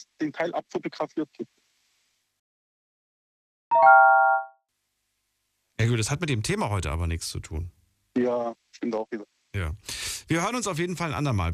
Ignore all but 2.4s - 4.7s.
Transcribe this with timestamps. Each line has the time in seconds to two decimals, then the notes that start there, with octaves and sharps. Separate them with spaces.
3.71 A#5
3.75 E5
3.79 C#6
3.82 G5
3.86 F6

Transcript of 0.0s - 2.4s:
den Teil abfotografiert.